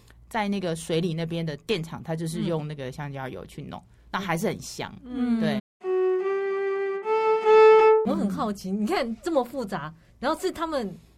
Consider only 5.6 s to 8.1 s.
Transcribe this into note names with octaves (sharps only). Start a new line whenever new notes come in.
F#4
G4
A4
A4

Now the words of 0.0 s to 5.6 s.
在那个水里那边的电厂，它就是用那个香蕉油去弄，嗯、那还是很香。嗯，对。